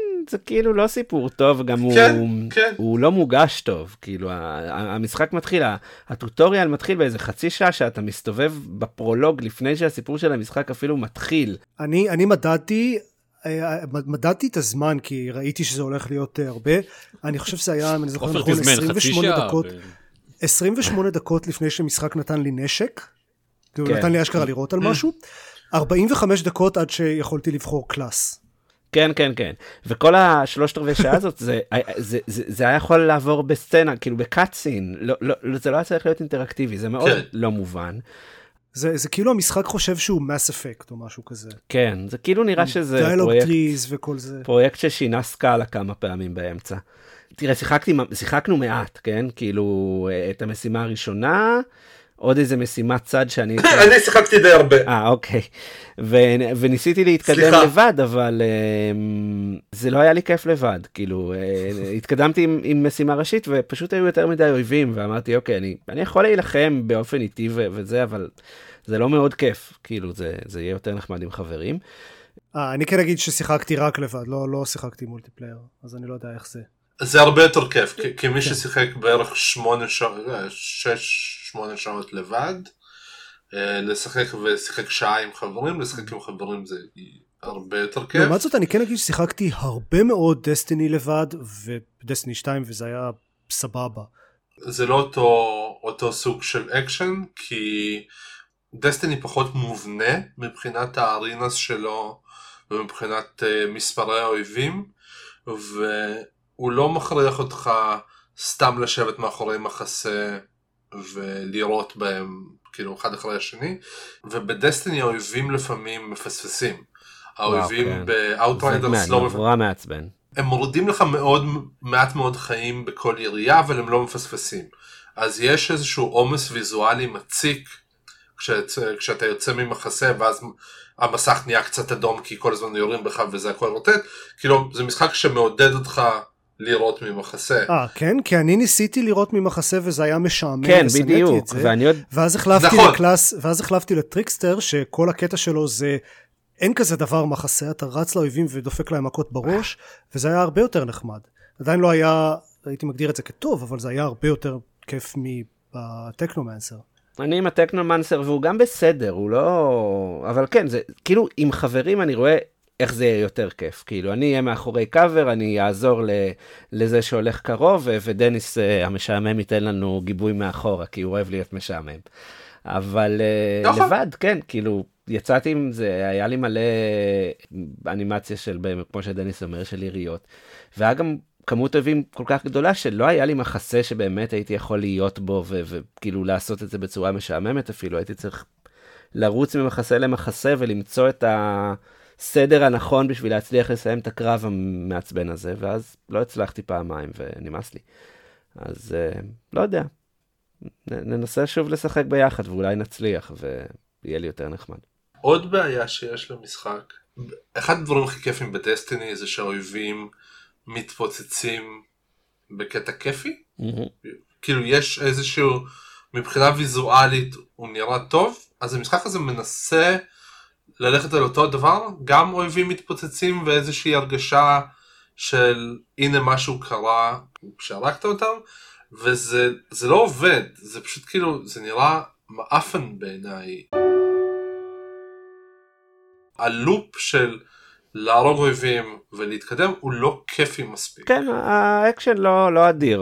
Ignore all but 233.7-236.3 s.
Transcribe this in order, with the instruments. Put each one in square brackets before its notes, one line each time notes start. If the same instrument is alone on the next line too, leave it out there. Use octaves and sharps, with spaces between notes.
[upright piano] F#4 D5